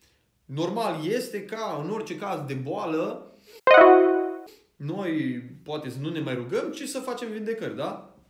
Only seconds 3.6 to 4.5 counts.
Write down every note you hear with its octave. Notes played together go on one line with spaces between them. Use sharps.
E4 F#4 C5 D#5 F#5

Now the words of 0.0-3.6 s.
normal este ca în orice caz de boală,